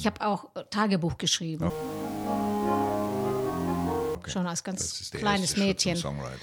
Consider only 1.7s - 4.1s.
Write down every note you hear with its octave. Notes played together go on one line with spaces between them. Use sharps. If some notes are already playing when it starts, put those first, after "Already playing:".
Already playing: D#3
G#2 C4
A#3 C#4
G#3 A#3 C#4
G#2 C#4 F4
C3
F4 G#4
F2 D#4 F#4
C#4 F4
D#3 D#4 F#4